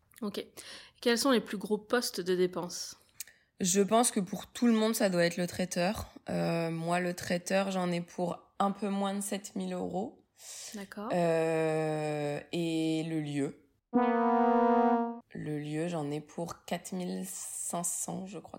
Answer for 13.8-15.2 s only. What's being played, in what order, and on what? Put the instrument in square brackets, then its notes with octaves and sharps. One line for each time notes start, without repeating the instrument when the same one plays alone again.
[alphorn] A#3 [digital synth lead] B3